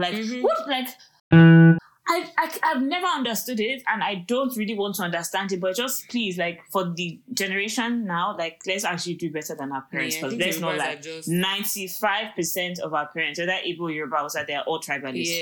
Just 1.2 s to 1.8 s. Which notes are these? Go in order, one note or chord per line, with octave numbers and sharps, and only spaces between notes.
E3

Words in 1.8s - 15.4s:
I, I, I've never understood it and I don't really want to understand it, but just please, like, for the generation now, like, let's actually do better than our parents. Because think let's not like just- 95% of our parents, whether Igbo Yoruba, Hausa, they're all tribalists.